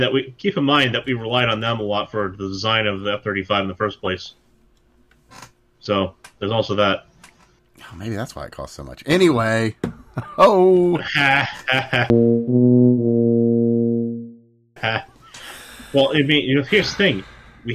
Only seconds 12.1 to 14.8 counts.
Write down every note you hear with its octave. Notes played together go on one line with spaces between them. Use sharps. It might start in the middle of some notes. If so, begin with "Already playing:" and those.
Already playing: A#2
B2
A#2